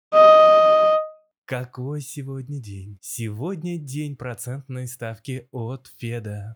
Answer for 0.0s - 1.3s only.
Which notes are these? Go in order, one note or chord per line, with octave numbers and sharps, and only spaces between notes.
D#5